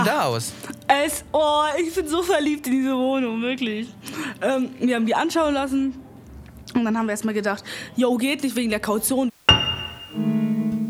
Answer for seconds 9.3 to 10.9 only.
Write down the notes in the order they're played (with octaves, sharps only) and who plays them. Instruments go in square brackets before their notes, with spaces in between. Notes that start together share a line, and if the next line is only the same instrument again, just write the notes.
[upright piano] F7
[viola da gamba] D#3 G#3 A3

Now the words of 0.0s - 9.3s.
denn da aus? Es, oh, ich bin so verliebt in diese Wohnung, wirklich. Ähm, wir haben die anschauen lassen. Und dann haben wir erstmal gedacht, yo, geht nicht wegen der Kaution.